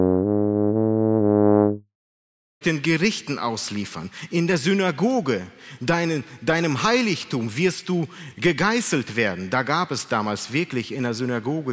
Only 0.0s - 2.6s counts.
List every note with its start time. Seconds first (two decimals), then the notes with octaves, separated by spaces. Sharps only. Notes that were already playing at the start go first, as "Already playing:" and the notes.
Already playing: F#2
0.25 G#2
0.73 A2
1.21 G#2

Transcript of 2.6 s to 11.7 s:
den Gerichten ausliefern. In der Synagoge, deinen, deinem Heiligtum wirst du gegeißelt werden. Da gab es damals wirklich in der Synagoge